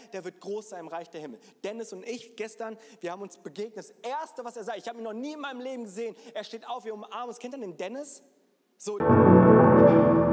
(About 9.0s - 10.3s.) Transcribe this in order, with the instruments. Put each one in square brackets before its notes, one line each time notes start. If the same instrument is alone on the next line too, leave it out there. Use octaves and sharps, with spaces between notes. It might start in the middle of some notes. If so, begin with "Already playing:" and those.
Already playing: [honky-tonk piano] E2 D3 A3
B2
F#3
A3
E2
D5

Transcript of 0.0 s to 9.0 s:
der wird groß sein im Reich der Himmel. Dennis und ich gestern, wir haben uns begegnet. Das Erste, was er sagt, ich habe ihn noch nie in meinem Leben gesehen, er steht auf, wir umarmen uns. Kennt ihr den Dennis? So